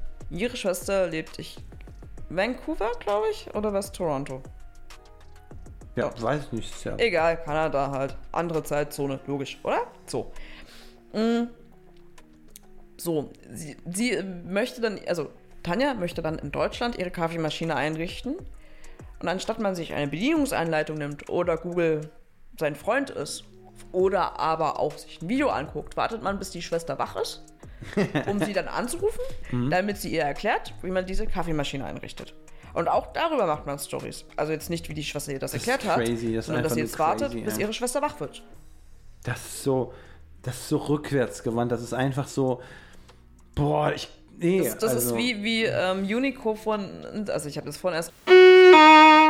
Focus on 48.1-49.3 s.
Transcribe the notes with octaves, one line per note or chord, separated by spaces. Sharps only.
F#4
D#4